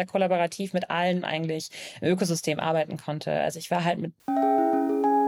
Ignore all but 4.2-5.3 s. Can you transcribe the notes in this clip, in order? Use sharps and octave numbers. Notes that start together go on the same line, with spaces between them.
C#4 G5
E5
G#4 G5
E4
C#4
G#4
C#4 G#5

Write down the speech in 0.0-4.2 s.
kollaborativ mit allen eigentlich im Ökosystem arbeiten konnte. Also ich war halt mit